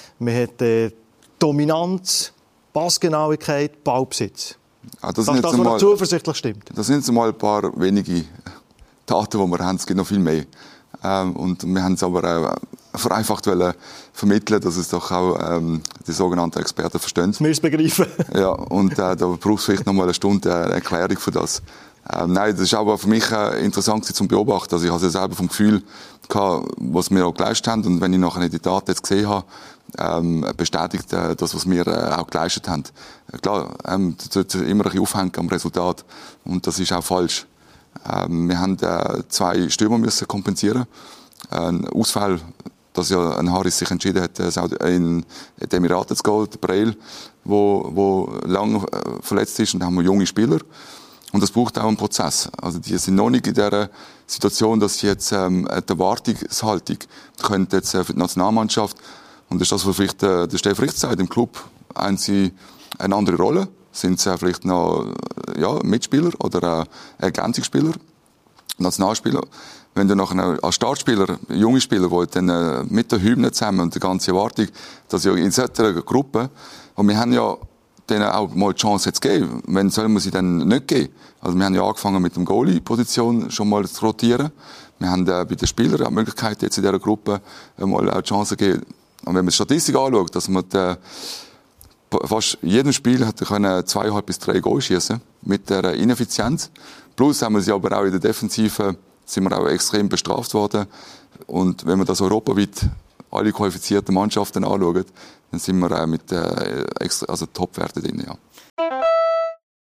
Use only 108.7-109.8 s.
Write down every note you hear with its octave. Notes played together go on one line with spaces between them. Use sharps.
E4
C4
E5